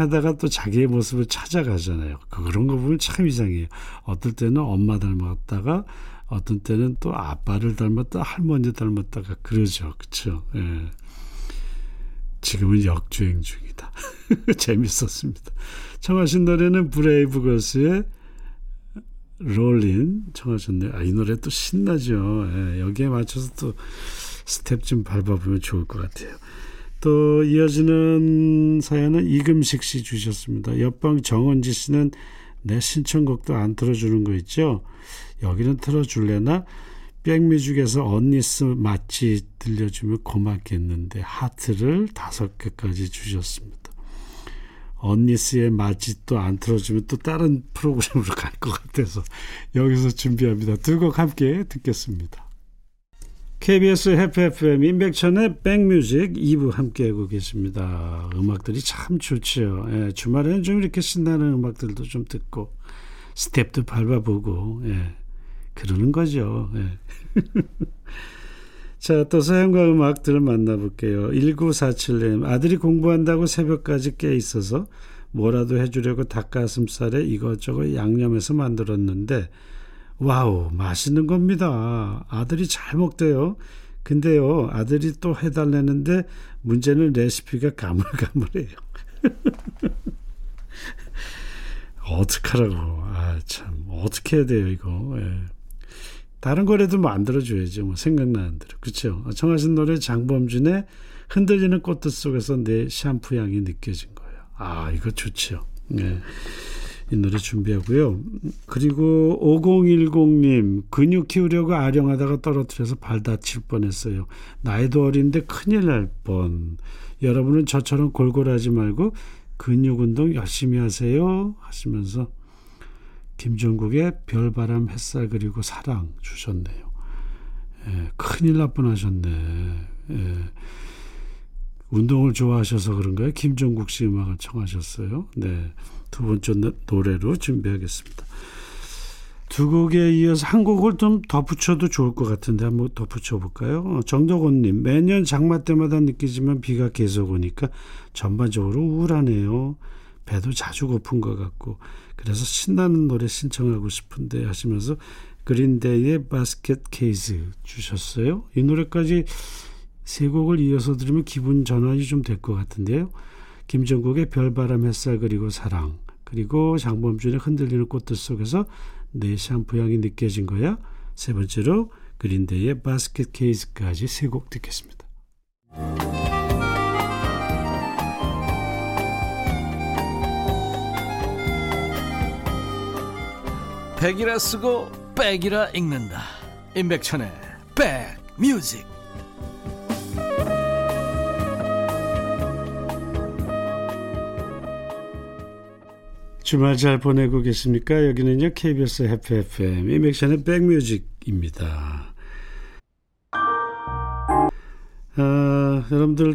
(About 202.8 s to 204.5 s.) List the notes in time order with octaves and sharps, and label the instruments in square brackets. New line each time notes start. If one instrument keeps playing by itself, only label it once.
[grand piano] D6 G6
A#4
[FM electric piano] B1
[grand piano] D3 D#4 F#4 [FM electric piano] G5 G#5 C6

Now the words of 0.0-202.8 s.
하다가 또 자기의 모습을 찾아가잖아요. 그런 거 보면 참 이상해요. 어떨 때는 엄마 닮았다가 어떤 때는 또 아빠를 닮았다, 할머니 닮았다가 그러죠. 그쵸? 예. 지금은 역주행 중이다. 재밌었습니다. 청하신 노래는 브레이브걸스의 롤린 청하셨네요. 아, 이 노래 또 신나죠. 예, 여기에 맞춰서 또 스텝 좀 밟아보면 좋을 것 같아요. 또 이어지는 사연은 이금식 씨 주셨습니다. 옆방 정은지 씨는 내 신청곡도 안 틀어주는 거 있죠? 여기는 틀어줄래나? 백뮤직에서 언니쓰 맞지 들려주면 고맙겠는데 하트를 다섯 개까지 주셨습니다. 언니스의 맛짓도 안 틀어주면 또 다른 프로그램으로 갈것 같아서 여기서 준비합니다. 두곡 함께 듣겠습니다. KBS 해피 FM 임백천의 백뮤직 2부 함께하고 계십니다. 음악들이 참 좋지요. 예, 주말에는 좀 이렇게 신나는 음악들도 좀 듣고 스텝도 밟아보고 예, 그러는 거죠. 예. 자, 또 사연과 음악들을 만나볼게요. 1947님, 아들이 공부한다고 새벽까지 깨 있어서 뭐라도 해주려고 닭가슴살에 이것저것 양념해서 만들었는데, 와우, 맛있는 겁니다. 아들이 잘 먹대요. 근데요, 아들이 또 해달라는데, 문제는 레시피가 가물가물해요. 어떡하라고. 아, 참, 어떻게 해야 돼요, 이거. 예. 다른 거라도 만들어줘야죠. 뭐 생각나는 대로. 그렇죠. 청하신 노래 장범준의 흔들리는 꽃들 속에서 내 샴푸 향이 느껴진 거예요. 아, 이거 좋죠. 네. 이 노래 준비하고요. 그리고 5010님, 근육 키우려고 아령하다가 떨어뜨려서 발 다칠 뻔했어요. 나이도 어린데 큰일 날 뻔. 여러분은 저처럼 골골하지 말고 근육 운동 열심히 하세요. 하시면서 김종국의 별바람 햇살 그리고 사랑 주셨네요. 예, 큰일 날 뻔하셨네. 예. 운동을 좋아하셔서 그런가요? 김종국 씨 음악을 청하셨어요. 네. 두 번째 노래로 준비하겠습니다. 두 곡에 이어서 한 곡을 좀 덧붙여도 좋을 것 같은데 한번 덧붙여볼까요? 어, 정덕원님, 매년 장마 때마다 느끼지만 비가 계속 오니까 전반적으로 우울하네요. 배도 자주 고픈 것 같고 그래서 신나는 노래 신청하고 싶은데 하시면서 그린데이의 바스켓 케이스 주셨어요. 이 노래까지 세 곡을 이어서 들으면 기분 전환이 좀될것 같은데요. 김정국의 별바람 햇살 그리고 사랑 그리고 장범준의 흔들리는 꽃들 속에서 내 샴푸 향이 느껴진 거야. 세 번째로 그린데이의 바스켓 케이스까지 세곡 듣겠습니다. 백이라 쓰고 백이라 읽는다 임백천의 백뮤직 주말 잘 보내고 계십니까? 여기는요 KBS 해피 FM 이맥션의 백뮤직입니다.